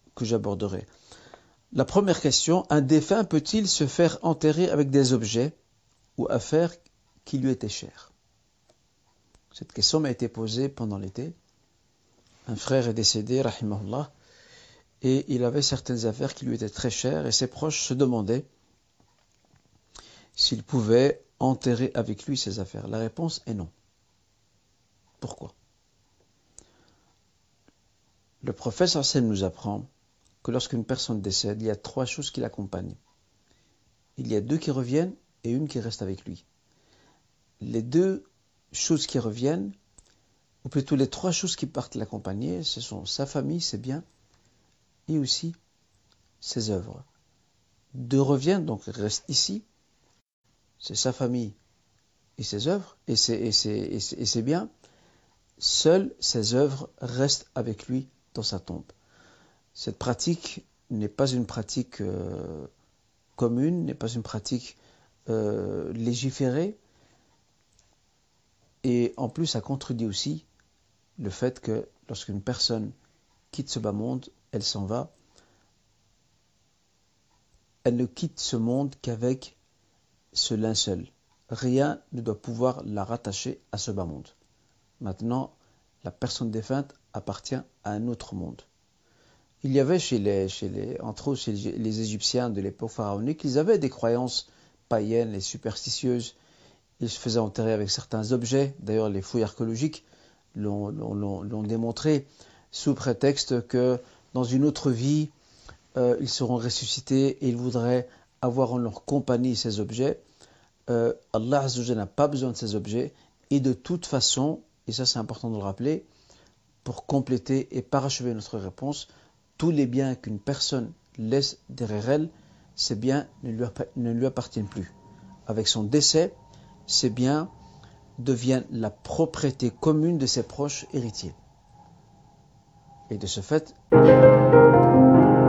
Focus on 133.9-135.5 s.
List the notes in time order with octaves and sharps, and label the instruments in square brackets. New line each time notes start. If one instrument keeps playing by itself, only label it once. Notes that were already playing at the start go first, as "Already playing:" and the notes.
[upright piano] C3 D#3 G#3 [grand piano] A#4
[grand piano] C5
C5
[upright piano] C3 D#3 G#3 [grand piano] A#4
[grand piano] F4
C4
[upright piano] C3 D#3 G#3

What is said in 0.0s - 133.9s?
que j'aborderai. La première question, un défunt peut-il se faire enterrer avec des objets ou affaires qui lui étaient chères Cette question m'a été posée pendant l'été. Un frère est décédé, rahimahullah, et il avait certaines affaires qui lui étaient très chères et ses proches se demandaient s'il pouvait enterrer avec lui ses affaires. La réponse est non. Pourquoi? Le professeur Hassan nous apprend que lorsqu'une personne décède, il y a trois choses qui l'accompagnent. Il y a deux qui reviennent et une qui reste avec lui. Les deux choses qui reviennent, ou plutôt les trois choses qui partent l'accompagner, ce sont sa famille, ses biens, et aussi ses œuvres. Deux reviennent, donc restent ici, c'est sa famille et ses œuvres, et ses, ses biens. Seules ses œuvres restent avec lui dans sa tombe. Cette pratique n'est pas une pratique euh, commune, n'est pas une pratique euh, légiférée, et en plus ça contredit aussi le fait que lorsqu'une personne quitte ce bas monde, elle s'en va, elle ne quitte ce monde qu'avec ce linceul. Rien ne doit pouvoir la rattacher à ce bas monde. Maintenant, la personne défunte appartient à un autre monde. Il y avait chez les, chez les, entre autres chez les Égyptiens de l'époque pharaonique, ils avaient des croyances païennes et superstitieuses. Ils se faisaient enterrer avec certains objets. D'ailleurs, les fouilles archéologiques l'ont démontré sous prétexte que dans une autre vie, euh, ils seront ressuscités et ils voudraient avoir en leur compagnie ces objets. Euh, Allah n'a pas besoin de ces objets et de toute façon, et ça c'est important de le rappeler, pour compléter et parachever notre réponse, tous les biens qu'une personne laisse derrière elle, ces biens ne lui appartiennent plus. Avec son décès, ces biens deviennent la propriété commune de ses proches héritiers. Et de ce fait,